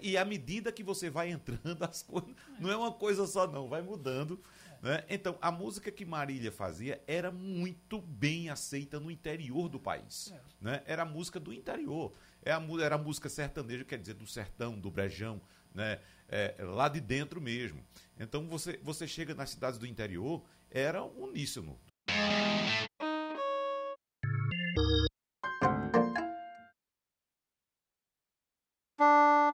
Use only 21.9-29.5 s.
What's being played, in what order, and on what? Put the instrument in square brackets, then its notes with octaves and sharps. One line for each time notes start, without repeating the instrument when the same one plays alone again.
[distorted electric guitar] F2 [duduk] G#3
[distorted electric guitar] E2 G2
A2 A3
[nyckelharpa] D#4
C#5
[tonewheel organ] A2 C#3
F3
D2 G#2 D#4 A#4
[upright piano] C6 G6
[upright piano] G#1 D2 [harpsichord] C3 C5 F#5
[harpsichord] D3 F3 A#3 [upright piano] C6
[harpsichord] E4 G#5 [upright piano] F5
[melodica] D4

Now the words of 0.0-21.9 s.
E à medida que você vai entrando, as coisas. Não é uma coisa só, não, vai mudando. Né? Então, a música que Marília fazia era muito bem aceita no interior do país. É. Né? Era a música do interior. É era a música sertaneja, quer dizer, do sertão, do brejão, né? É, lá de dentro mesmo. Então, você, você chega nas cidades do interior, era uníssono.